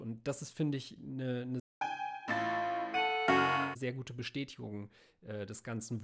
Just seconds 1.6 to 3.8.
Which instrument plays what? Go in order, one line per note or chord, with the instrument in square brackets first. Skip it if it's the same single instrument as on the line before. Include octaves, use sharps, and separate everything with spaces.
[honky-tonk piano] G5 G#5
[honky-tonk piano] A1 A2 A6 [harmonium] F4
[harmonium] A4 [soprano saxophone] F#5 [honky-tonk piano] D#7
[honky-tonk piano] F#1 F#2 F5 [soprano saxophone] F#4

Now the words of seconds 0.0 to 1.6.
Und das ist, finde ich, eine ne